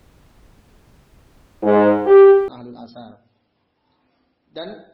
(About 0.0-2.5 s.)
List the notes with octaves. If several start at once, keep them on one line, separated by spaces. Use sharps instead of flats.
G#2
G4